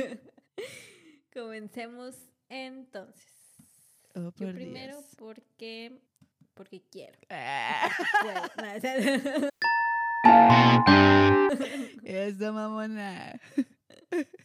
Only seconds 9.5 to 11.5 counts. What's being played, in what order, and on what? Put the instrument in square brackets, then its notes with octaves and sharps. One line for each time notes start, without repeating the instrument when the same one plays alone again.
[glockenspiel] A#5 A6
[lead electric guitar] A#3 E4 [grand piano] F5 A5 [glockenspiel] G#5
[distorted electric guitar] B2 [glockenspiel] C6
[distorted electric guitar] G2 [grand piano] D4 [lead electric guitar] G4 C6 [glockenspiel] G6